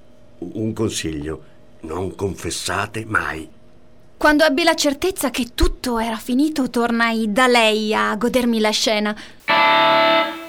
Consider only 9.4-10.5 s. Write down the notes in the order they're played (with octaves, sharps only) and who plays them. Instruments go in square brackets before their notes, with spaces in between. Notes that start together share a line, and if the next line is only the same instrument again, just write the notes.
[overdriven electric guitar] D4 E4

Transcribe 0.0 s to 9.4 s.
Un consiglio. Non confessate mai. Quando ebbi la certezza che tutto era finito, tornai da lei a godermi la scena.